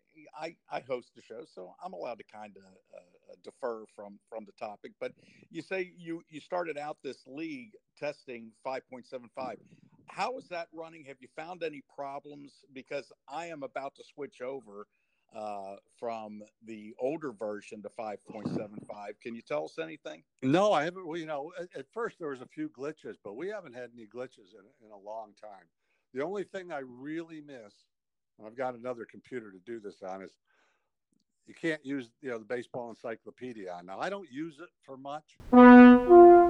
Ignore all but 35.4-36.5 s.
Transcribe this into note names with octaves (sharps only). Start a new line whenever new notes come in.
B3
F4